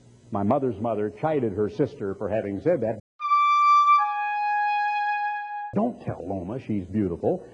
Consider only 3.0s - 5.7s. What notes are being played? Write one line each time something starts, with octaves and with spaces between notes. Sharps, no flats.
D6
G#5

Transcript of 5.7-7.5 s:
Don't tell Loma she's beautiful.